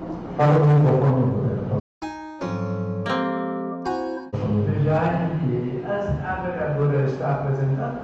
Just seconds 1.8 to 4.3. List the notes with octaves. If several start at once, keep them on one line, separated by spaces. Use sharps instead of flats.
D#4 G#5
F2 G#2 F#3 C#4
G#3 A#3 C4 G4
E4 F#4 C5 G#5 A#5